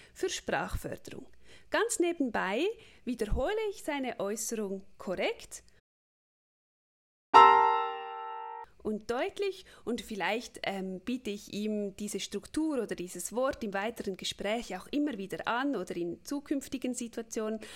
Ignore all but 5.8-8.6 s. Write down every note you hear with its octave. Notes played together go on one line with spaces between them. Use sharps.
G4 A#4 A5 A#5 C6 E6